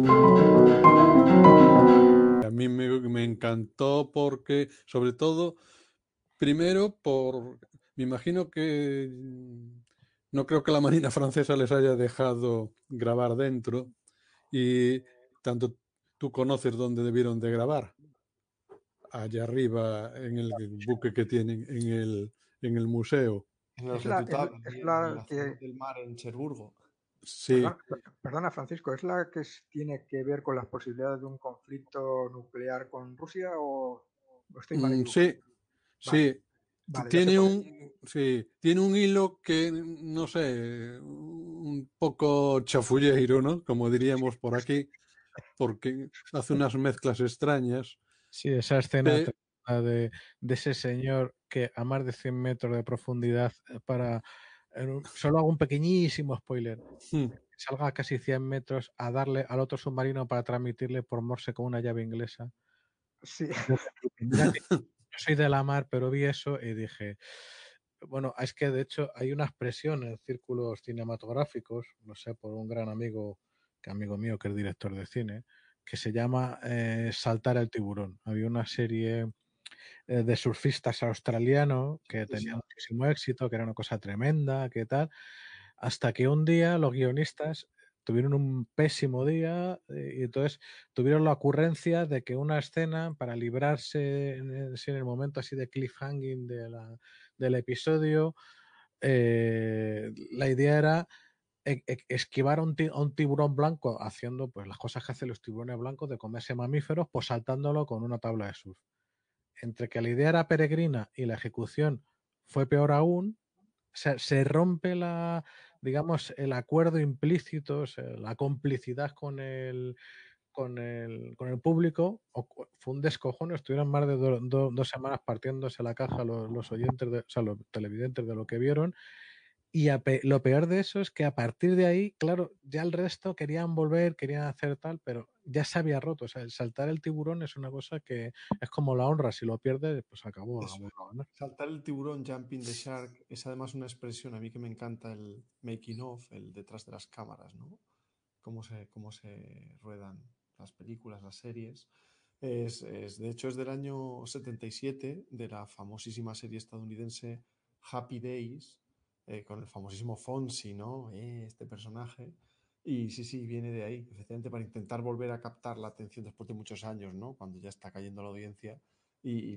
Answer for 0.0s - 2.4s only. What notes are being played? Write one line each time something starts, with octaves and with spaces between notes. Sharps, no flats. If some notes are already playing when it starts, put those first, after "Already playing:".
Already playing: C3
A3 C6
F#3 B5
D#3
B2
B2
D#3 C6
E4
C4
F#3
D#3 B5
C4
B2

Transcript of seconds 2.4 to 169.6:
a mí me, me encantó porque, sobre todo, primero por, me imagino que no creo que la Marina Francesa les haya dejado grabar dentro, y tanto tú conoces dónde debieron de grabar. Allá arriba, en el buque que tienen en el, en el museo. En el es la, es, es la que... del mar en Cherburgo. Sí. Perdona, perdona, Francisco, ¿es la que tiene que ver con las posibilidades de un conflicto nuclear con Rusia o, o estoy mal? Mm, sí, vale. sí. Vale, tiene un sí, tiene un hilo que no sé, un poco chafulleiro, ¿no? Como diríamos por aquí, porque hace unas mezclas extrañas. Sí, esa escena de, de, de ese señor que a más de 100 metros de profundidad para solo hago un pequeñísimo spoiler. Hmm. Salga a casi 100 metros a darle al otro submarino para transmitirle por Morse con una llave inglesa. Sí. Yo soy de la mar, pero vi eso y dije, bueno, es que de hecho hay una expresión en círculos cinematográficos, no sé, por un gran amigo, que amigo mío que es director de cine, que se llama eh, Saltar el tiburón. Había una serie eh, de surfistas australianos que tenía muchísimo éxito, que era una cosa tremenda, que tal, hasta que un día los guionistas tuvieron un pésimo día eh, y entonces tuvieron la ocurrencia de que una escena para librarse en el, en el momento así de cliffhanging de la, del episodio eh, la idea era esquivar a un, un, tiburón blanco haciendo pues las cosas que hacen los tiburones blancos de comerse mamíferos pues saltándolo con una tabla de surf entre que la idea era peregrina y la ejecución fue peor aún se, rompe la, digamos, el acuerdo implícito, la complicidad con el, con el, con el público. O, fue un descojono, estuvieron más de do, do, dos semanas partiéndose la caja los, los oyentes, de, o sea, los televidentes de lo que vieron. Y lo peor de eso es que a partir de ahí, claro, ya el resto querían volver, querían hacer tal, pero ya se había roto. O sea, el saltar el tiburón es una cosa que es como la honra. Si lo pierdes, pues acabó. saltar el tiburón, jumping the shark, es además una expresión a mí que me encanta el making of, el detrás de las cámaras, ¿no? Cómo se, cómo se ruedan las películas, las series. Es, es, de hecho, es del año 77, de la famosísima serie estadounidense Happy Days, eh, con el famosísimo Fonsi, ¿no? Eh, este personaje. Y sí, sí, viene de ahí, efectivamente, para intentar volver a captar la atención después de muchos años, ¿no? Cuando ya está cayendo la audiencia y,